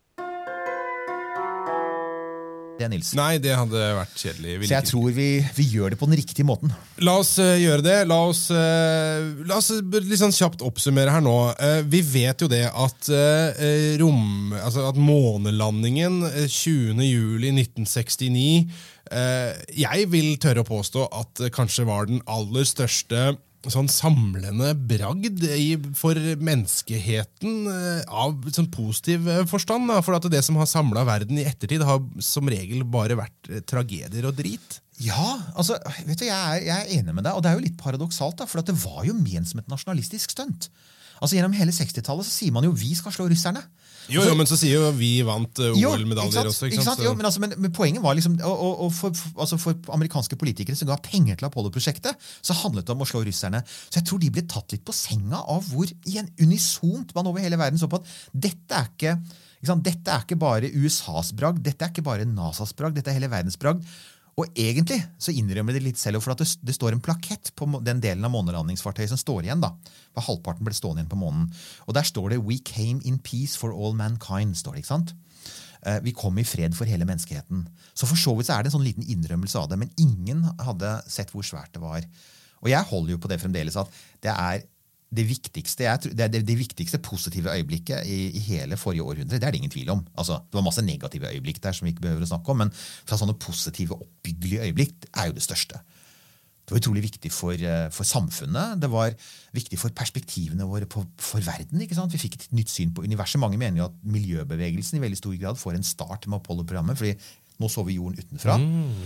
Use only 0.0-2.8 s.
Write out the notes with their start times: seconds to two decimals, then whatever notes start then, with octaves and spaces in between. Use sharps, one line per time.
0.18 F4
0.47 C5
0.66 B4
1.07 F4
1.35 F#3
1.66 E3